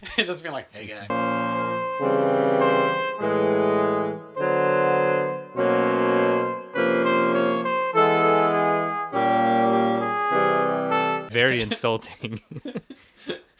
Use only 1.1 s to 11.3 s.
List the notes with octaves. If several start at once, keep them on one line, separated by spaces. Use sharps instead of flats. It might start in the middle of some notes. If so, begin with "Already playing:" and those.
Already playing: A#2 F3 A#3 C#4 C5
C#3 E3 G3 C4
C5
A2 E3 G#3
D3 F#3 B3 C5
B2 F#3 A#3 C#4 C5
C3 F3 A#3 C#4 B4
C5
C#5
C5
E3 G#3 B3 A4
G#4
A#2 G3 A#3 C#4 G4
G4
G#4
C3 E3 G3 C4
A4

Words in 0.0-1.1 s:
it just being like, hey guys.